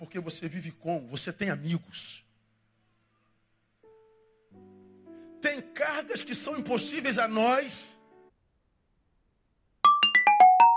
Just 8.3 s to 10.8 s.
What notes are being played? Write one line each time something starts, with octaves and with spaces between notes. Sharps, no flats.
D6
F7
B6
G#5
F#5
A#5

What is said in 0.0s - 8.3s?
Porque você vive com, você tem amigos. Tem cargas que são impossíveis a nós,